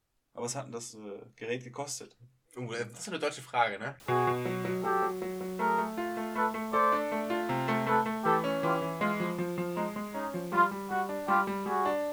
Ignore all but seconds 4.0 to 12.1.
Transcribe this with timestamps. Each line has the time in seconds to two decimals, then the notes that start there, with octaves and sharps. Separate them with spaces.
4.08 B2 F#4 G#4
4.27 B2
4.45 F#3
4.65 F#3
4.84 F#3 G4 A4
5.02 F#3
5.22 F#3
5.41 F#3
5.59 A3 G#4 A#4
5.78 A3
5.98 F4
6.17 A3
6.35 A3 A4 B4
6.54 A3
6.73 A4 C5 D5
6.92 D4
7.12 A3
7.30 F4
7.49 C3
7.68 A3
7.87 A3 A4 B4
8.06 A3
8.24 E3 G4 A4
8.44 C#4
8.63 E3 F4 G4
8.82 E3
9.00 G#3 F4
9.20 F3
9.38 F3
9.58 F3
9.76 G#3 D#4
9.96 G#3
10.14 C#4 D#4
10.34 F3
10.52 G3 F4
10.71 G3
10.90 G3 F#4
11.09 D4
11.28 G3 F4 G4
11.47 G3
11.66 G3 F#4 G#4
11.85 D4